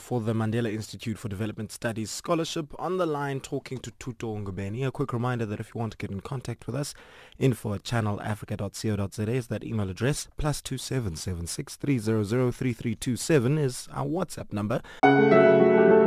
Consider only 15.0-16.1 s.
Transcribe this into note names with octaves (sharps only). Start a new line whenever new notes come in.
C#3 F#5
A3
F#3 E5
C#3
F#3 F#4
A3 G4
F#3 A4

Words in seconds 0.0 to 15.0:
for the Mandela Institute for Development Studies Scholarship, on the line talking to Tuto Ngubeni. A quick reminder that if you want to get in contact with us, info at channelafrica.co.za is that email address, plus 27763003327 is our WhatsApp number,